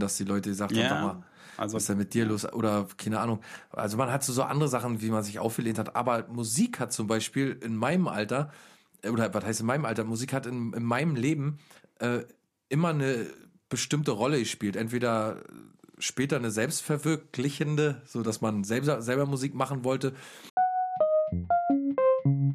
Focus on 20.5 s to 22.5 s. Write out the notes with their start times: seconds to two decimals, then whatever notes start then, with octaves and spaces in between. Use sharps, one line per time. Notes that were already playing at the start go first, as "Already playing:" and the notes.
20.57 F#5
21.00 D#5
21.32 F2
21.50 F5
21.70 C#4
21.98 C5
22.25 C#3